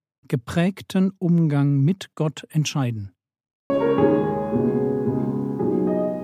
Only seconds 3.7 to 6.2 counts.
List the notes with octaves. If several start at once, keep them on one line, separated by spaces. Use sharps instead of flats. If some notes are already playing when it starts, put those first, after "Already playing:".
Already playing: C#2 C#3 G#3 C#5
A#4
D#2 D#3 G#3 G#4
C#2 B2 G#3
C#2 B2 G#3
B1 B2 F#3 G#4
D#5